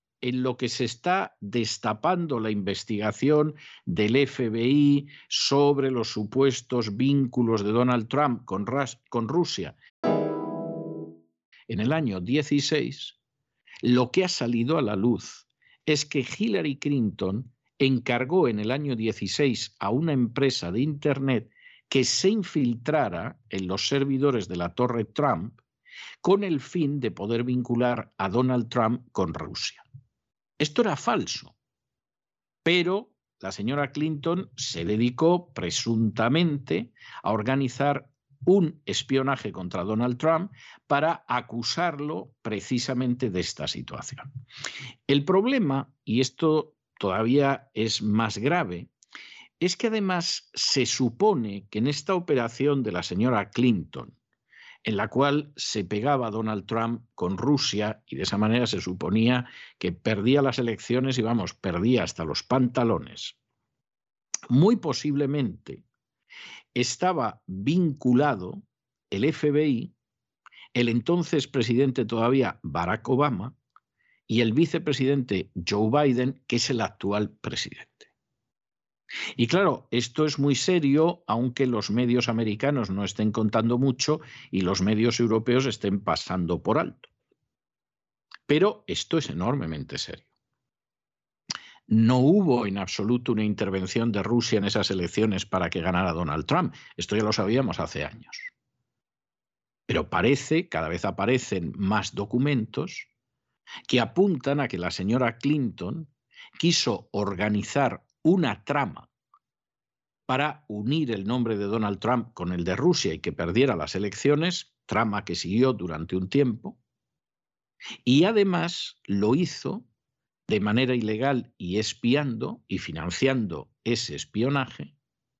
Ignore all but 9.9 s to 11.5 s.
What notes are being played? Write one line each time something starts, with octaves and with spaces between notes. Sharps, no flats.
D#3 E3 G3 G#3 B3 E4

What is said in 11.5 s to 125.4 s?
en el año 16, lo que ha salido a la luz es que Hillary Clinton encargó en el año 16 a una empresa de Internet que se infiltrara en los servidores de la Torre Trump con el fin de poder vincular a Donald Trump con Rusia. Esto era falso, pero la señora Clinton se dedicó presuntamente a organizar un espionaje contra Donald Trump para acusarlo precisamente de esta situación. El problema, y esto todavía es más grave, es que además se supone que en esta operación de la señora Clinton, en la cual se pegaba Donald Trump con Rusia y de esa manera se suponía que perdía las elecciones y vamos, perdía hasta los pantalones, muy posiblemente estaba vinculado el FBI, el entonces presidente todavía Barack Obama y el vicepresidente Joe Biden, que es el actual presidente. Y claro, esto es muy serio, aunque los medios americanos no estén contando mucho y los medios europeos estén pasando por alto. Pero esto es enormemente serio. No hubo en absoluto una intervención de Rusia en esas elecciones para que ganara Donald Trump. Esto ya lo sabíamos hace años. Pero parece, cada vez aparecen más documentos que apuntan a que la señora Clinton quiso organizar una trama para unir el nombre de Donald Trump con el de Rusia y que perdiera las elecciones, trama que siguió durante un tiempo, y además lo hizo de manera ilegal y espiando y financiando ese espionaje